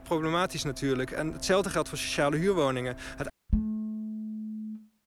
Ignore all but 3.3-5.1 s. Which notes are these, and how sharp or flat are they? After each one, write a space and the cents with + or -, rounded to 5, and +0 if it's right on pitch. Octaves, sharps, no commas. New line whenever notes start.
A3 -30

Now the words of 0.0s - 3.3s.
problematisch natuurlijk. En hetzelfde geldt voor sociale huurwoningen. Het